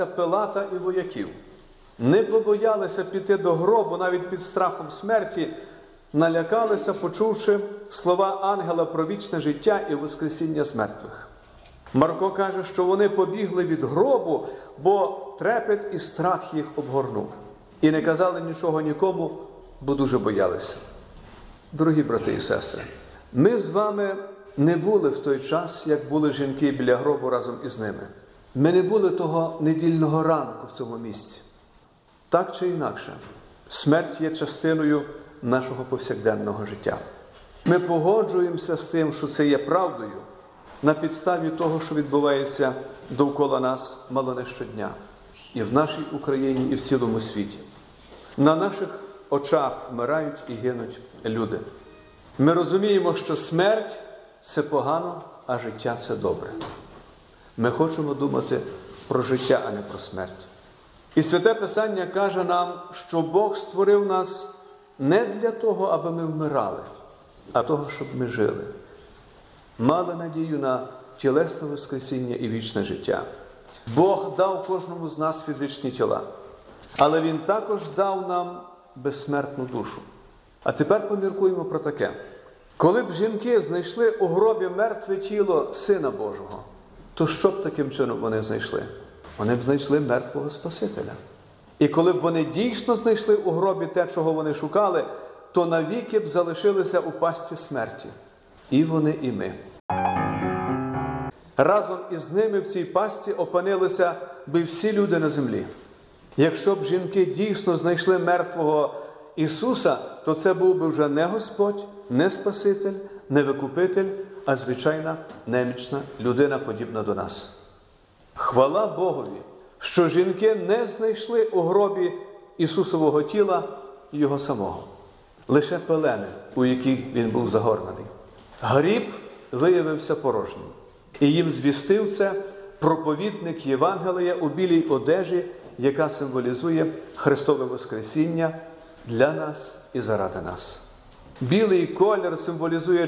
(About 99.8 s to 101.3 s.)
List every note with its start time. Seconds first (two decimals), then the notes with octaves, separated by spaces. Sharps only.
99.90 F#2 G#5
99.97 G5
100.05 G#5
100.16 G#1
100.42 F#3
100.68 C3
100.94 D2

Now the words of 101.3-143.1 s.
Разом із ними в цій пастці опинилися би всі люди на землі. Якщо б жінки дійсно знайшли мертвого Ісуса, то це був би вже не Господь, не Спаситель, не Викупитель, а звичайна немічна людина, подібна до нас. Хвала Богові, що жінки не знайшли у гробі Ісусового тіла Його самого, лише пелени, у яких він був загорнений. Гріб виявився порожнім. І їм звістив це проповідник Євангелія у білій одежі, яка символізує Христове Воскресіння для нас і заради нас. Білий колір символізує